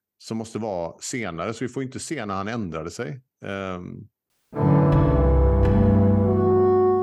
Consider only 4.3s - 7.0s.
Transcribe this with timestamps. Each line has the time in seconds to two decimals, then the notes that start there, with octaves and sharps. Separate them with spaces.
4.55 F#2 A2 D3 E3
4.92 C2 G2
5.63 A3 B3
6.25 F#4